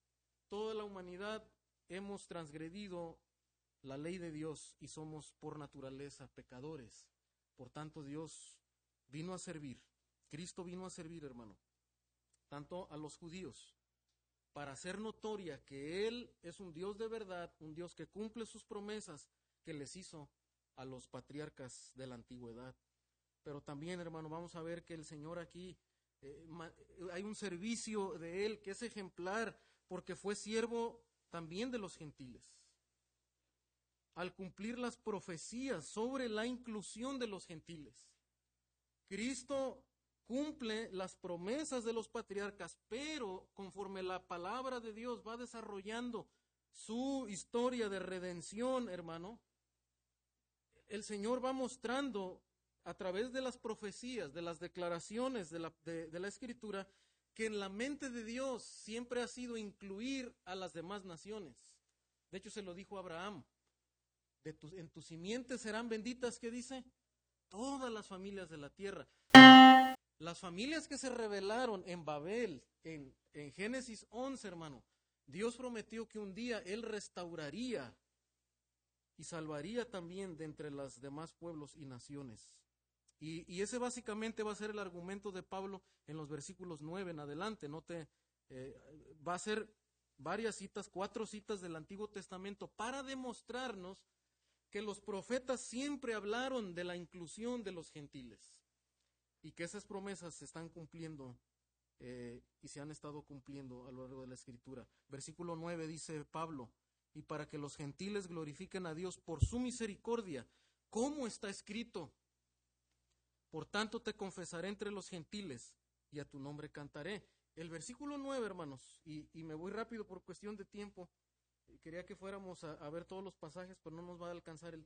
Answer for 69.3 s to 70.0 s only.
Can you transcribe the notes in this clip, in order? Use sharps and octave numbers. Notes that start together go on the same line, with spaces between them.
C4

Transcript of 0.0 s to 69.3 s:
toda la humanidad hemos transgredido la ley de Dios y somos por naturaleza pecadores. Por tanto, Dios vino a servir, Cristo vino a servir, hermano, tanto a los judíos, para hacer notoria que Él es un Dios de verdad, un Dios que cumple sus promesas que les hizo a los patriarcas de la antigüedad. Pero también, hermano, vamos a ver que el Señor aquí eh, hay un servicio de él que es ejemplar porque fue siervo también de los gentiles. Al cumplir las profecías sobre la inclusión de los gentiles. Cristo cumple las promesas de los patriarcas, pero conforme la palabra de Dios va desarrollando su historia de redención, hermano, el Señor va mostrando a través de las profecías, de las declaraciones de la, de, la escritura, que en la mente de Dios siempre ha sido incluir a las demás naciones. De hecho, se lo dijo Abraham. De en tus simientes serán benditas, ¿qué dice? Todas las familias de la tierra.